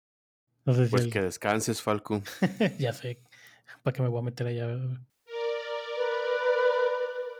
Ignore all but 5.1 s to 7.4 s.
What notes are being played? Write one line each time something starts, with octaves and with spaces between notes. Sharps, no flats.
A#4 D5
B4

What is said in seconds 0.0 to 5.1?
No sé si Pues el- que descanses, Falco. ya sé para qué me voy a meter allá